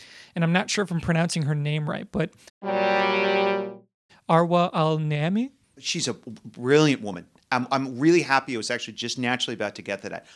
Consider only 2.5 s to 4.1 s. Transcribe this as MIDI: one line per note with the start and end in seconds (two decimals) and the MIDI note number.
2.64 3.78 46
2.64 3.78 54
2.64 3.78 55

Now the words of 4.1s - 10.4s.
Arwa Al Nami. She's a brilliant woman. I'm, I'm really happy. I was actually just naturally about to get to that.